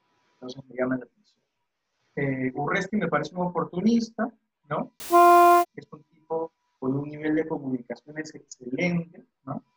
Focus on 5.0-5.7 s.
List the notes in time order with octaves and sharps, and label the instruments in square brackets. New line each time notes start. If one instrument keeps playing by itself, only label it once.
[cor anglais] F4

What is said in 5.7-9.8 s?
Es un tipo con un nivel de comunicaciones excelente,